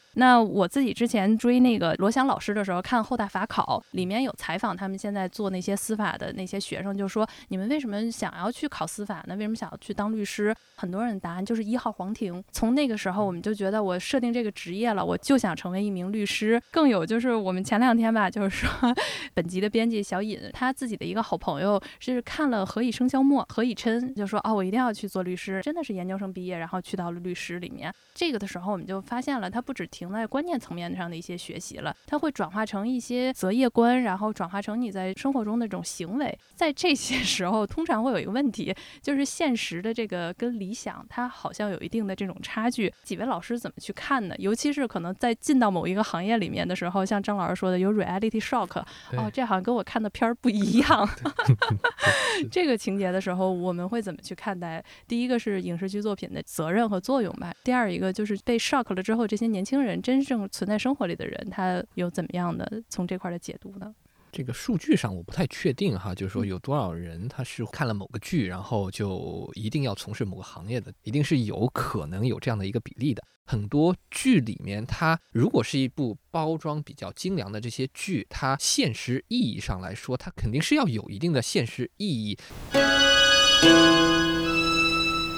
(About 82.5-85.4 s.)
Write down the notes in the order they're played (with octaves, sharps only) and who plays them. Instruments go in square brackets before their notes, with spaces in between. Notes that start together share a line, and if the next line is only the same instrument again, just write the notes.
[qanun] C#4 E5 [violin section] D#6 F#6 G#6
[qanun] E3 C5
[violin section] E6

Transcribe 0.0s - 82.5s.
那我自己之前追那个罗翔老师的时候，看后大法考里面有采访他们现在做那些司法的那些学生，就说你们为什么想要去考司法呢？为什么想要去？当律师，很多人答案就是一号黄庭。从那个时候，我们就觉得我设定这个职业了，我就想成为一名律师。更有就是我们前两天吧，就是说本集的编辑小尹，他自己的一个好朋友是看了《何以笙箫默》，何以琛就说哦，我一定要去做律师，真的是研究生毕业，然后去到了律师里面。这个的时候，我们就发现了，他不止停在观念层面上的一些学习了，他会转化成一些择业观，然后转化成你在生活中的这种行为。在这些 时候，通常会有一个问题，就是现实。的这个跟理想，它好像有一定的这种差距。几位老师怎么去看呢？尤其是可能在进到某一个行业里面的时候，像张老师说的有 reality shock，哦，这好像跟我看的片儿不一样。这个情节的时候，我们会怎么去看待？第一个是影视剧作品的责任和作用吧。第二一个就是被 shock 了之后，这些年轻人真正存在生活里的人，他有怎么样的从这块的解读呢？这个数据上我不太确定哈，就是说有多少人他是看了某个剧，然后就一定要从事某个行业的，一定是有可能有这样的一个比例的。很多剧里面，它如果是一部包装比较精良的这些剧，它现实意义上来说，它肯定是要有一定的现实意义。